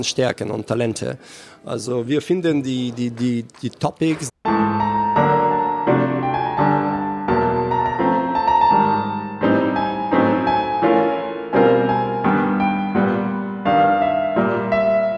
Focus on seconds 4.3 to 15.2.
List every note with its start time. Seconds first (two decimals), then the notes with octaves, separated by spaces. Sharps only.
4.45 G#2 E3 A3 A5
4.80 A#5
5.16 D3 F#3 A#3 D4 F#4 A#5
5.51 A5
5.87 C3 F3 A3 D4 F#4
6.23 G5
6.34 G#5
6.46 A#5
6.57 G2 D3 G3 A5
6.92 A5
7.28 E2 B2 F#3 A#3 A5
7.71 A#5
7.79 A5
7.86 A#5
7.99 F3 A3 C4
8.35 A5
8.47 A#5
8.61 A5
8.71 G#2 D#3 G3
9.41 A2 E3 G3 C4 D#4
9.76 G#5
10.12 A2 F#3 A3 C4 D#4
10.47 G#5
10.82 E3 A3 C#4 F4 A#4
11.53 B2 G3 C4 F4 A#4 G#5
11.89 G#5
12.24 G2 D#3 G3 B3 G5
12.60 G5
12.95 A#2 G3 B3 F#5
13.65 G2 D#3 G3 F5
14.01 E5
14.36 A#2 G3 A#3
14.72 E5